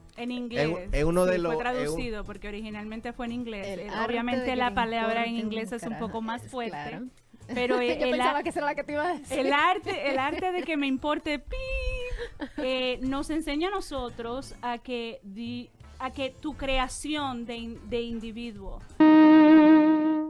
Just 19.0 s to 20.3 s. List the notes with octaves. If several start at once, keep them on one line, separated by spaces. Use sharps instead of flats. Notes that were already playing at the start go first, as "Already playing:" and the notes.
Already playing: D#4